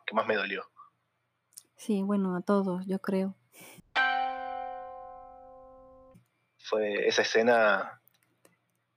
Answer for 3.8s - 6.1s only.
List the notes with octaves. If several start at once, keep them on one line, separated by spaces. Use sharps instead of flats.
C4 F#5 G5 G6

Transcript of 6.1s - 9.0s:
Fue esa escena